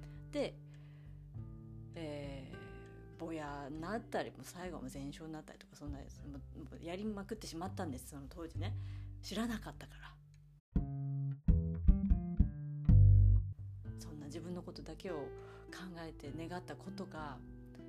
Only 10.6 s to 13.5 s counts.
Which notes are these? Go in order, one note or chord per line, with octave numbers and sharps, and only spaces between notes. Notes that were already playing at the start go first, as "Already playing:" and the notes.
C#3
E2
G3
F3
D3
G1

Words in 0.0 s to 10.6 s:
で、えー、ぼやなったりも最後も全焼になったりとかそんなやつもやりまくってしまったんですその当時ね知らなかったから